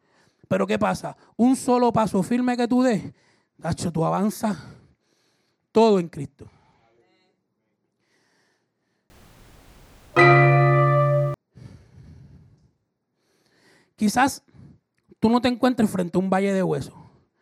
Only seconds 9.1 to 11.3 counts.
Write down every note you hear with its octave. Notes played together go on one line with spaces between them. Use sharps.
C#3 F4 B4 D5 F5 D#6 B6 D7